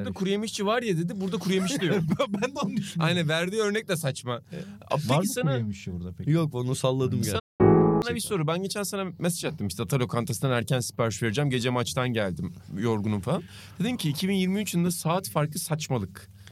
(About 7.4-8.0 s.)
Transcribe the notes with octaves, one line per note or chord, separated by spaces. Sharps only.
A1 A2 E3 G#3 F#4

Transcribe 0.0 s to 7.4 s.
şurada kuru yemişçi var ya dedi. Burada kuru yemiş diyor. ben de onu düşünüyorum. Aynen verdiği örnek de saçma. Var Peki mı kuru sana yemişçi burada peki? Yok onu salladım gerçekten.